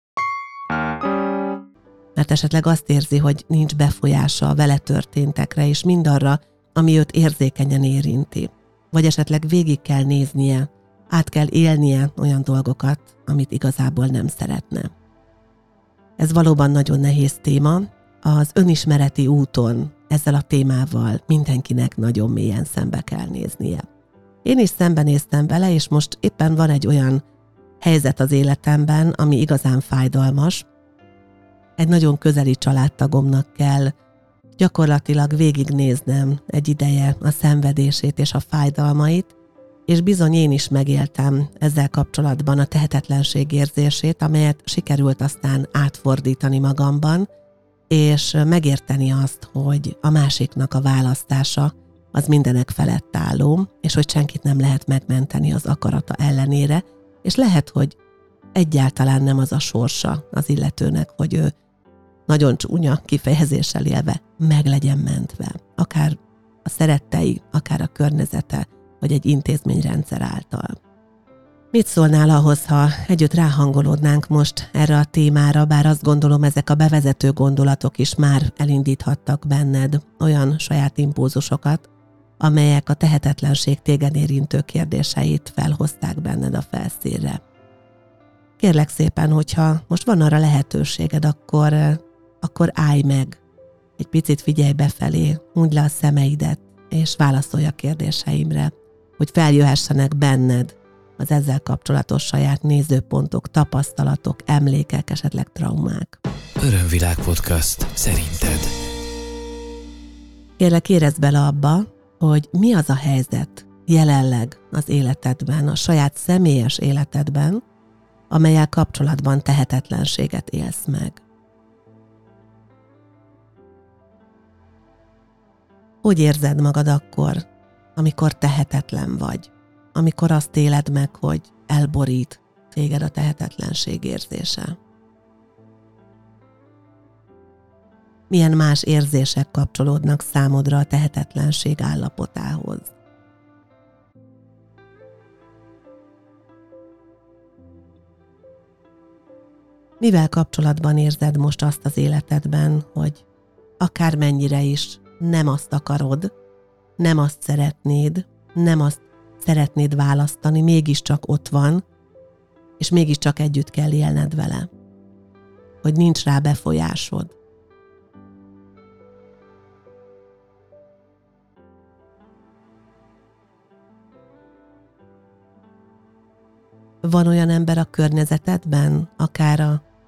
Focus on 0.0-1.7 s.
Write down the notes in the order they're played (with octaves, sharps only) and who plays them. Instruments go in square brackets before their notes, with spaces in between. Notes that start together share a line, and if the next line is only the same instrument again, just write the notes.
[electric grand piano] C#6 C7
D#2 F6
G3 C#4 D#6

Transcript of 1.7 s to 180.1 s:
Mert esetleg azt érzi, hogy nincs befolyása a vele történtekre és mindarra, ami őt érzékenyen érinti. Vagy esetleg végig kell néznie, át kell élnie olyan dolgokat, amit igazából nem szeretne. Ez valóban nagyon nehéz téma, az önismereti úton ezzel a témával mindenkinek nagyon mélyen szembe kell néznie. Én is szembenéztem vele, és most éppen van egy olyan helyzet az életemben, ami igazán fájdalmas. Egy nagyon közeli családtagomnak kell gyakorlatilag végignéznem egy ideje a szenvedését és a fájdalmait, és bizony én is megéltem ezzel kapcsolatban a tehetetlenség érzését, amelyet sikerült aztán átfordítani magamban, és megérteni azt, hogy a másiknak a választása az mindenek felett álló, és hogy senkit nem lehet megmenteni az akarata ellenére, és lehet, hogy egyáltalán nem az a sorsa az illetőnek, hogy ő nagyon csúnya kifejezéssel élve meg legyen mentve, akár a szerettei, akár a környezete, vagy egy intézményrendszer által. Mit szólnál ahhoz, ha együtt ráhangolódnánk most erre a témára, bár azt gondolom ezek a bevezető gondolatok is már elindíthattak benned olyan saját impulzusokat, amelyek a tehetetlenség téged érintő kérdéseit felhozták benned a felszínre. Kérlek szépen, hogyha most van arra lehetőséged, akkor, akkor állj meg, egy picit figyelj befelé, húgy le a szemeidet, és válaszolj a kérdéseimre, hogy feljöhessenek benned az ezzel kapcsolatos saját nézőpontok, tapasztalatok, emlékek, esetleg traumák. Örömvilág podcast szerinted. Kérlek, érezd bele abba, hogy mi az a helyzet jelenleg az életedben, a saját személyes életedben, amelyel kapcsolatban tehetetlenséget élsz meg. Hogy érzed magad akkor, amikor tehetetlen vagy? Amikor azt éled meg, hogy elborít téged a tehetetlenség érzése? Milyen más érzések kapcsolódnak számodra a tehetetlenség állapotához? Mivel kapcsolatban érzed most azt az életedben, hogy akármennyire is nem azt akarod, nem azt szeretnéd, nem azt szeretnéd választani, mégiscsak ott van, és mégiscsak együtt kell élned vele. Hogy nincs rá befolyásod. Van olyan ember a környezetedben, akár a